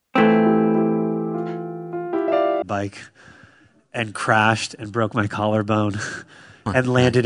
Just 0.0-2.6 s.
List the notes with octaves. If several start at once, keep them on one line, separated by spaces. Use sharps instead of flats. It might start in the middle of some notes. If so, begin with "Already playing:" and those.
E3 A3 C4 F4
E4 G4
E4 G4
F4
F4
E4 G4
E5
D5 F5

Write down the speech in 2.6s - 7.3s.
bike and crashed and broke my collarbone oh, and landed